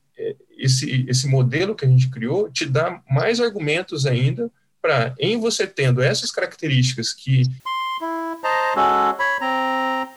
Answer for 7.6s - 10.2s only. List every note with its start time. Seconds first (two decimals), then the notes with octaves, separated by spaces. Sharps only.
7.66 C6
8.01 E4
8.44 C5 D#5 A5 A#5
8.76 G#3 C#4 F#4 A4
9.19 C#5 B5
9.41 C4 A#5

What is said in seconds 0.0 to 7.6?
é, esse, esse modelo que a gente criou te dá mais argumentos ainda para, em você tendo essas características que